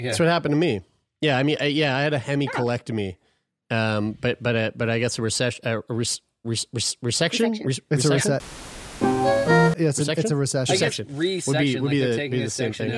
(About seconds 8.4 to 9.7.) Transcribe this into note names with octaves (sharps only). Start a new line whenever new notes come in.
A2 C3 D#4 G4
A2 C#5 E5
E3 F4 A#4 D#5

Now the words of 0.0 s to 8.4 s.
That's what happened to me. Yeah, I mean, I, yeah, I had a hemicolectomy, um, but but uh, but I guess a recession, a res, res, res, resection. Resection. Res- It's a resection?